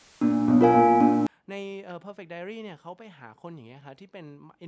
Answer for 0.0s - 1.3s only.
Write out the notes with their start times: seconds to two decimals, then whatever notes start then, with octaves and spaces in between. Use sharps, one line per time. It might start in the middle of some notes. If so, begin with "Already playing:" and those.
0.21 A#2 D4
0.48 B1 B2
0.61 F4 A#4 F5 G#5
0.75 A#2
1.00 A#2 D4